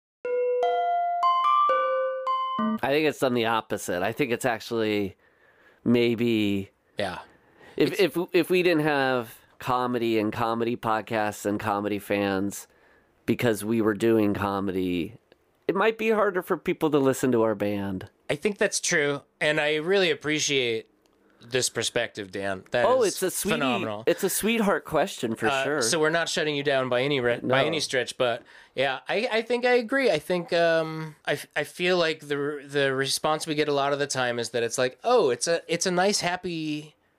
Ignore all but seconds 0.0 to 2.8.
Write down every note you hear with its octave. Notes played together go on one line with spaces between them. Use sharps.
B4
F5
C6
D6
C5
C6
A3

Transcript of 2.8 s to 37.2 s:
I think it's done the opposite. I think it's actually maybe Yeah. If if if we didn't have comedy and comedy podcasts and comedy fans because we were doing comedy, it might be harder for people to listen to our band. I think that's true, and I really appreciate this perspective, Dan. That Oh, is it's a sweet, phenomenal. it's a sweetheart question for Uh, sure. So we're not shutting you down by any re- by any stretch, but yeah, I, I think I agree. I think um, I, I feel like the the response we get a lot of the time is that it's like, oh, it's a it's a nice happy